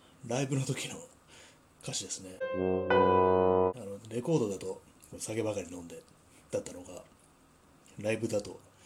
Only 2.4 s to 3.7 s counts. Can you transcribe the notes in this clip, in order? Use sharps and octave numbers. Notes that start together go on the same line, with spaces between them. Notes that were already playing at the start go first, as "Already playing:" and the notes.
Already playing: C5
F#2
F#2 B4